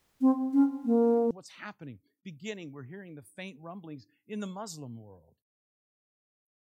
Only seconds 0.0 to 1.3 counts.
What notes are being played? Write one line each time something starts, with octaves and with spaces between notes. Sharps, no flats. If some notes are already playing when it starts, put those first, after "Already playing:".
C4
C#4
A#3